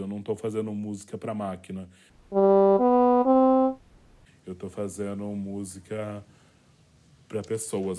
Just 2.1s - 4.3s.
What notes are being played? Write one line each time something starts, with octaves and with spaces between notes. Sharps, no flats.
G3
B3
C4